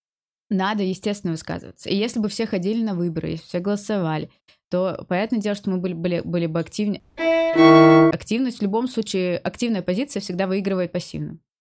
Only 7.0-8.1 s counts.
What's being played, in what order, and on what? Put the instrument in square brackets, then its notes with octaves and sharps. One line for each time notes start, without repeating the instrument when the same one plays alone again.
[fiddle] E4
[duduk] D#3 [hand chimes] E4 [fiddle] E5 C#6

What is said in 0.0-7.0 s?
надо, естественно, высказываться. И если бы все ходили на выборы, если все голосовали, то понятное дело, что мы были, были, были бы активнее.